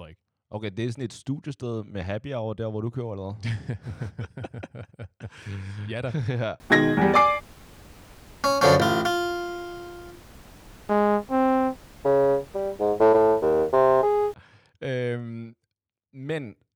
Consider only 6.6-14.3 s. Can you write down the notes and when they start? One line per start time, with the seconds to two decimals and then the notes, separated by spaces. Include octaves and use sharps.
6.70 B2 D#3 G#3 G#6 A#6
6.97 E2 G3
7.14 D5 G#5 D6 C7
8.44 C#4
8.61 F#2 D3 F3 C#4
8.80 A1 F4
9.05 F4
10.89 G#3
11.31 C4
12.05 C#3
12.55 G3
12.80 G#2
13.00 A2
13.14 A2
13.42 D#2
13.73 C3
14.03 G#4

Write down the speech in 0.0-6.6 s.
drikke. Okay, det er sådan et studiested med happy hour der, hvor du køber eller ja da.